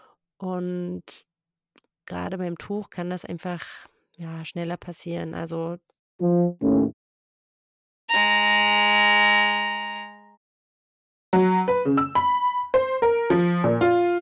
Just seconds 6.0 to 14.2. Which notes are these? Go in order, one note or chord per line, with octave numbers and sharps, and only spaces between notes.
F3
D#2 A2 A3 C#4
G#3 A#5
F#3
B4
C#3
E6
B5
C5
A#4
F3
A#2
F4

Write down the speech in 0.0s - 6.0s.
Und gerade beim Tuch kann das einfach ja schneller passieren. Also